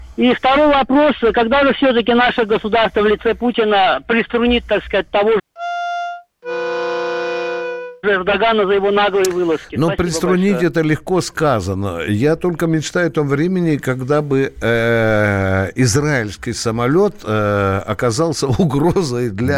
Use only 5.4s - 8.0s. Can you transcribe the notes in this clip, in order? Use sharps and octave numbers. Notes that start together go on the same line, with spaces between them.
F5
F3 B4